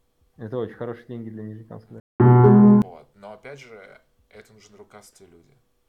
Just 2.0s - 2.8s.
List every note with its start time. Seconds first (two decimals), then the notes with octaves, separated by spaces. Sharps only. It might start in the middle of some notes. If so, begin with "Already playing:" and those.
2.20 B2
2.43 G#3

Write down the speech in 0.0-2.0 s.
Это очень хорошие деньги для Нижнекамска, да.